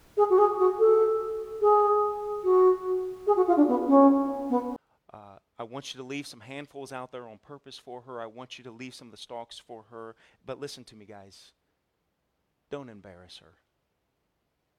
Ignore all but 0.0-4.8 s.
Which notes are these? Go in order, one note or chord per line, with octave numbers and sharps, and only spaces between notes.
G#4
F#4
G#4
F#4
A4
G#4
F#4
G#4
F#4
F4
D4
B3
C#4
B3